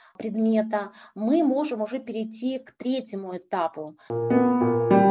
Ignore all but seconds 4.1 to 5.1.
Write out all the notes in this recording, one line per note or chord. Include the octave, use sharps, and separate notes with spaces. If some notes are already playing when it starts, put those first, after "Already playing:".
Already playing: A#2
B3
A#2
G3